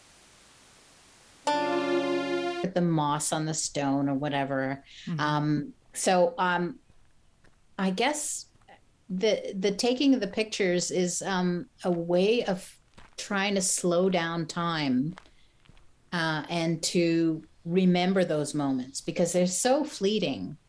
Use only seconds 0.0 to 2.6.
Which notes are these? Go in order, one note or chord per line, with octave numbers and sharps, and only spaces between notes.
C#3 F#3 C#4 D4 F4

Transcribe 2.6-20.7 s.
at the moss on the stone or whatever. Mm-hmm. Um, so um, I guess the the taking of the pictures is um, a way of trying to slow down time uh, and to remember those moments because they're so fleeting.